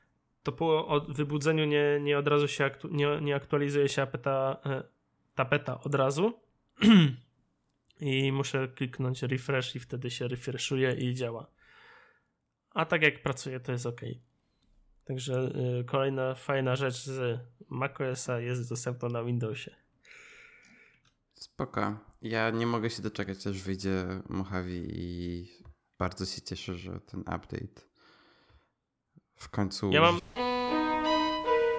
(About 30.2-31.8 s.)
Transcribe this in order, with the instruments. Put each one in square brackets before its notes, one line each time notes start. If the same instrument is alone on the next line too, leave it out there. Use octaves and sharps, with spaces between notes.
[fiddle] B3
[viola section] D#4
[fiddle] D#5 B5
[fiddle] D#4 [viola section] A#4 B4